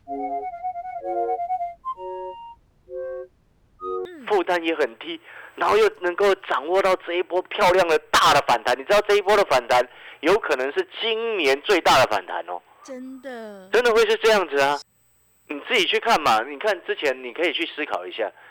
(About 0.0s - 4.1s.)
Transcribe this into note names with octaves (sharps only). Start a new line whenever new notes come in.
C#4 G#4 C5 F5
F#5
F5
F#5
F5
F#5
F5
F#5
F5
F4 A#4 C#5 F#5
F5
F#5
F5
F#5
F5
C6
F#4 C#5 A#5
F#4 C5
C#4 F#4 A#4 D#6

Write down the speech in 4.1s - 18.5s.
负担也很低，然后又能够掌握到这一波漂亮的大的反弹。你知道这一波的反弹有可能是今年最大的反弹哦，真的，真的会是这样子啊？你自己去看嘛。你看之前你可以去思考一下，